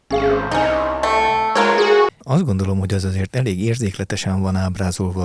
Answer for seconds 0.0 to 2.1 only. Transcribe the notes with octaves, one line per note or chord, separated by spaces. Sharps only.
G#1 C#4 G#4 F5
C5
C2 C#4 D#4
A3
G#3 F4 A#4 B4 C#5
F#4 G#4 G#5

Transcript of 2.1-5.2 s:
Azt gondolom, hogy az azért elég érzékletesen van ábrázolva